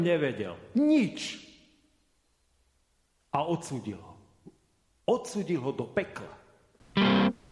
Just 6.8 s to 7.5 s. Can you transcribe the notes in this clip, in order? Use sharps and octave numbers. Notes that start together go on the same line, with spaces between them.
G3 A#3 C4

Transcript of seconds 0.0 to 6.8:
nevedel. Nič. A odsudil ho. Odsudil ho do pekla.